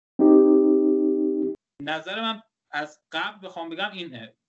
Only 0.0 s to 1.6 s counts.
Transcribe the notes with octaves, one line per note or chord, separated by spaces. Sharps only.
C4 D#4 G4